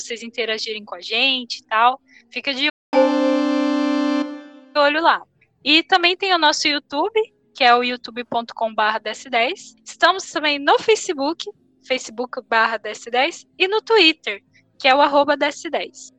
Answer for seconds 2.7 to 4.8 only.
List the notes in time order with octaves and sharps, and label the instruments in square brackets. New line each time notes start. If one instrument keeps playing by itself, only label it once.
[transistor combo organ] C4 D4 [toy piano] C5 G#5 A5